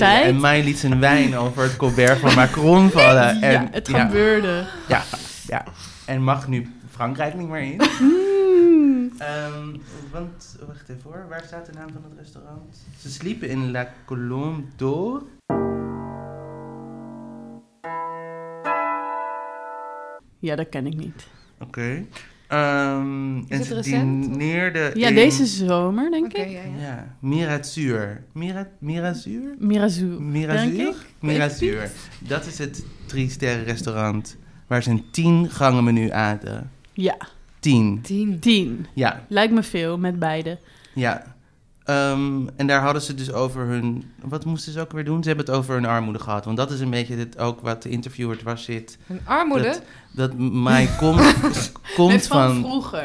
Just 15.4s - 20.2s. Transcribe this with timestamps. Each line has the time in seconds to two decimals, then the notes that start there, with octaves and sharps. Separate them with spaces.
15.50 F#1 G4
17.84 E3
18.64 D4 B4 E5 G#5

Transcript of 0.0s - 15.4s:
Ja, ja, en mij liet zijn wijn over het colbert van Macron vallen. En, ja, het ja, gebeurde. Ja, ja. En mag nu Frankrijk niet meer in? Ehm, want, wacht even hoor, waar staat de naam van het restaurant? Ze sliepen in La Colombe d'Or.